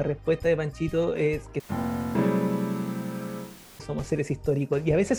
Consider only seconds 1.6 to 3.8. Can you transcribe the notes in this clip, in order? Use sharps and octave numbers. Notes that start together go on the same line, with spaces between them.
F1 A#2 G5
C3 F#3 G3 A3 E4 G#4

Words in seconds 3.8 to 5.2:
somos seres históricos. Y a veces